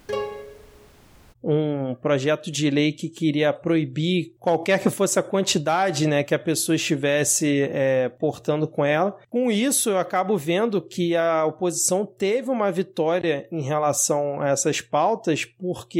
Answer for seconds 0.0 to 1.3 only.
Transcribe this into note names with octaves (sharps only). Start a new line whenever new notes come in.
G#4 C#5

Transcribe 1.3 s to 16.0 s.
um projeto de lei que queria proibir qualquer que fosse a quantidade né, que a pessoa estivesse é, portando com ela. Com isso, eu acabo vendo que a oposição teve uma vitória em relação a essas pautas, porque